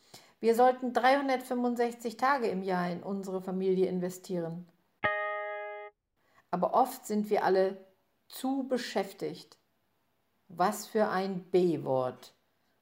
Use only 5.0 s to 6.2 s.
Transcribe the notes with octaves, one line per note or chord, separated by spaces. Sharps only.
G#4 D#5